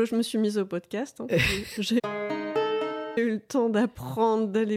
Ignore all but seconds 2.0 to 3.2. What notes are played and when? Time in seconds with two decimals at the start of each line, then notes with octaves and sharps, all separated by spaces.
2.04 G#3
2.30 D#4
2.56 A4
2.81 D#4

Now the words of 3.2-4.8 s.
eu le temps d'apprendre, d'aller